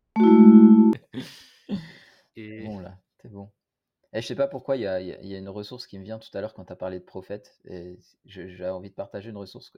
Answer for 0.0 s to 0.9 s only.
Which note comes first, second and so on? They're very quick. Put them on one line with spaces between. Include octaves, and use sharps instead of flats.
A3 F#4 E4 G#3